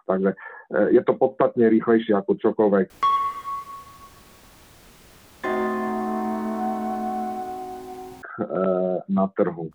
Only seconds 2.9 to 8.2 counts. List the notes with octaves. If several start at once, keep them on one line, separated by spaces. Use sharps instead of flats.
C#6
C3 A3 D#4 F#4 F#5 C6 A6